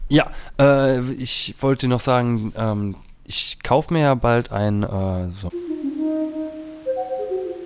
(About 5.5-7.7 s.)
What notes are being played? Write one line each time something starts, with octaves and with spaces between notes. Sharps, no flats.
F4
D#4
C#4
D#4
C5
F#5
C5
G#4
F#4
F4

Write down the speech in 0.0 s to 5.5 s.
Ja, äh, ich wollte noch sagen, ähm, ich kaufe mir ja bald ein, äh, so,